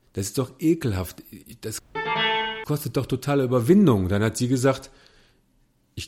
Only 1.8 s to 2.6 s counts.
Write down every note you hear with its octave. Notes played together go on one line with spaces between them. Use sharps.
A4
A#3
A3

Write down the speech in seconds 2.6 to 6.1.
kostet doch totale Überwindung. Dann hat sie gesagt, ich